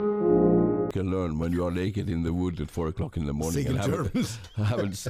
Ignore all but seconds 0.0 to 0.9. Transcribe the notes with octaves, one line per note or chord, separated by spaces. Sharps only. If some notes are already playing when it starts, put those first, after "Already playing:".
Already playing: G#3
A#1 G#2 F3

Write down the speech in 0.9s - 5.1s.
can learn when you are naked in the wood at four o'clock in the morning Singing and haven't, haven't